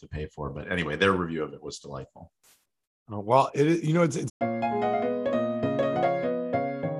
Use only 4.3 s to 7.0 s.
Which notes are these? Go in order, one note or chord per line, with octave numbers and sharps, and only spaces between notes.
A#2 C#5 F5
F5 G#5
G#3
D#5 F#5
F5
B3 D#5
C#5
A#2 D#5
C#3 D#5
C#5
D#5
F3 F#5
C#5 F5
B3 D#5
C#3 C#5 F5
D#3 C#5